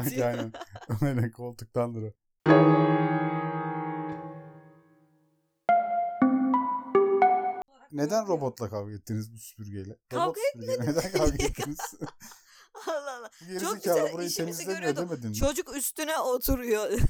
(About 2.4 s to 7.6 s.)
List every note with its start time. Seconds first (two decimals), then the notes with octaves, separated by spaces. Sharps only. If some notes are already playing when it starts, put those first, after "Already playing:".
2.46 D#3 E3 G#4 C#5
5.69 F5
6.22 C4
6.54 B5
6.95 G4
7.22 F#5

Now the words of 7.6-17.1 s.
Neden robotla kavga ettiniz bu süpürgeyle? Kavga Robot süpürge. Neden kavga ettiniz? Çok güzel burayı işimizi temizlemiyor görüyordu. demedin mi? Çocuk üstüne oturuyor.